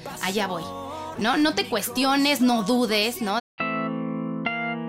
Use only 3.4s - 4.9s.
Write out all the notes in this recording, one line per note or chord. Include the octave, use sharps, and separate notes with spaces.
E3 A3 C4 E5
E3 A#3 F5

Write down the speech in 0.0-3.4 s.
allá voy. No, no te cuestiones, no dudes, ¿no?